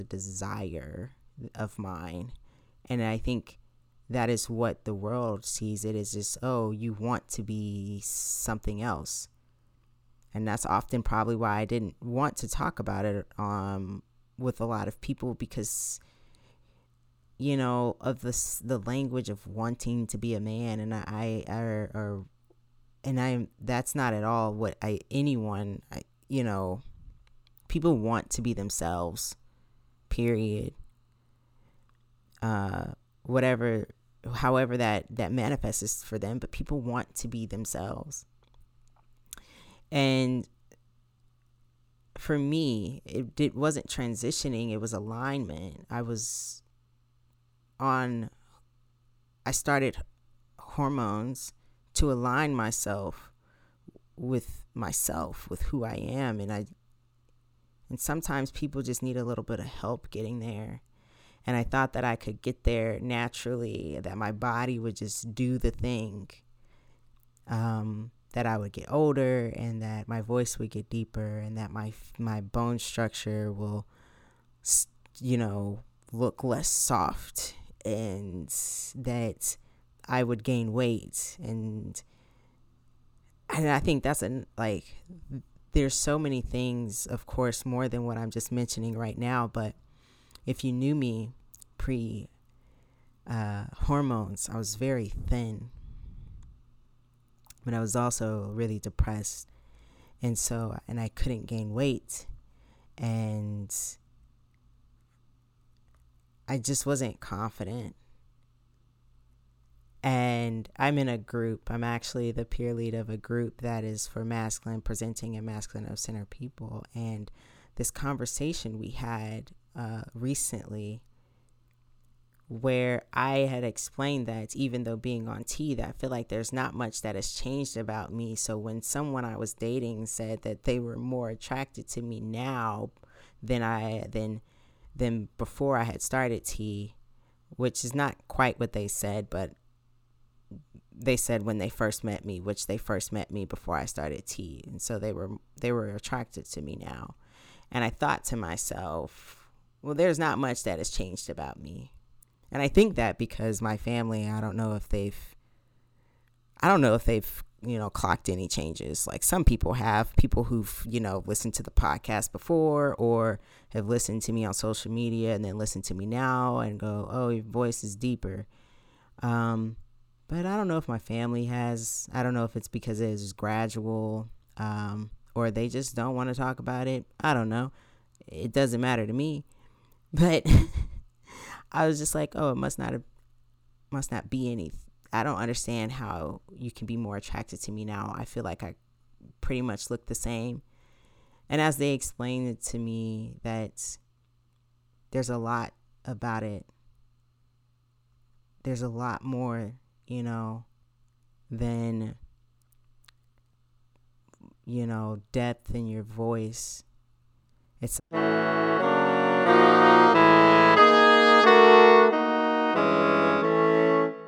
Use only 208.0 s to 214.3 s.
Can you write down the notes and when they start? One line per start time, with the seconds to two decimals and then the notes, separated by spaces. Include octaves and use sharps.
208.14 A2 E3 A3 C#4 F#4
208.79 C#3 F#3 A#3 D4
209.45 A#2 F3 A#3 D#4 F#4
210.11 A2 E3 G#3
210.77 A#3 D#4 G#4
211.42 A3 D4 F#4 A#4
212.09 A#3 D#4 F#4
212.74 G2 E3 G#3 C#4
213.41 E3 A3 C#4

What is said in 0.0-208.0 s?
a desire of mine. And I think that is what the world sees it as just, oh, you want to be something else. And that's often probably why I didn't want to talk about it um, with a lot of people because, you know, of the the language of wanting to be a man, and I, I or, and I, that's not at all what I anyone I, you know, people want to be themselves, period. Uh, whatever, however that, that manifests for them, but people want to be themselves. And for me, it, it wasn't transitioning, it was alignment. I was on, I started hormones to align myself with myself, with who I am. And I, and sometimes people just need a little bit of help getting there. And I thought that I could get there naturally, that my body would just do the thing. Um, that I would get older and that my voice would get deeper and that my my bone structure will you know look less soft and that I would gain weight and and I think that's a like there's so many things, of course, more than what I'm just mentioning right now. But if you knew me pre uh, hormones, I was very thin, but I was also really depressed, and so and I couldn't gain weight, and I just wasn't confident and I'm in a group. I'm actually the peer lead of a group that is for masculine presenting and masculine of center people. And this conversation we had uh, recently, where I had explained that even though being on T, that I feel like there's not much that has changed about me. So when someone I was dating said that they were more attracted to me now than I than than before I had started T, which is not quite what they said, but they said when they first met me, which they first met me before I started T, and so they were they were attracted to me now. And I thought to myself, well, there's not much that has changed about me. And I think that because my family, I don't know if they've I don't know if they've, you know, clocked any changes. Like some people have, people who've, you know, listened to the podcast before or have listened to me on social media and then listen to me now and go, "Oh, your voice is deeper." Um but I don't know if my family has. I don't know if it's because it is gradual um, or they just don't want to talk about it. I don't know. It doesn't matter to me. But I was just like, oh, it must not have, must not be any. I don't understand how you can be more attracted to me now. I feel like I pretty much look the same. And as they explained it to me, that there's a lot about it. There's a lot more you know, than, you know, depth in your voice. It's